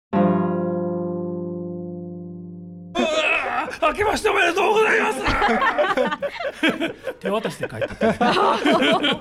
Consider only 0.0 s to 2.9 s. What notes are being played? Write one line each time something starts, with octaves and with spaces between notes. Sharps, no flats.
G2 F3